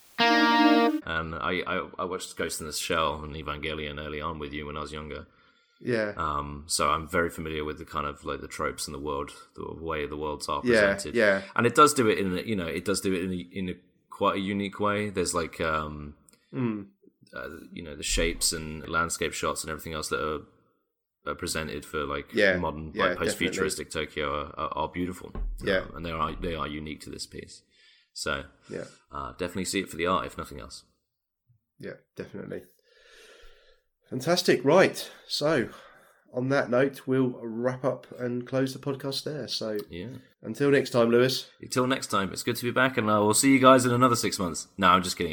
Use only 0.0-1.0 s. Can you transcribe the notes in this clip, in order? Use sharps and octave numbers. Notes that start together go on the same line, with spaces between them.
A#3 D4 D#4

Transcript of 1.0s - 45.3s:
and I, I I watched Ghost in the Shell and Evangelion early on with you when I was younger. yeah, Um, so I'm very familiar with the kind of like the tropes in the world, the way the worlds are yeah, presented. yeah, and it does do it in a, you know it does do it in a, in a quite a unique way. There's like um, mm, uh, you know the shapes and landscape shots and everything else that are, are presented for like Yeah, modern yeah, like post futuristic Tokyo are, are, are beautiful. Yeah. Um, and they are they are unique to this piece. So yeah, uh, definitely see it for the art, if nothing else. yeah, definitely. Fantastic. Right. So, on that note, we'll wrap up and close the podcast there. So, Yeah. until next time, Lewis. Until next time, it's good to be back, and I will see you guys in another six months. No, I'm just kidding.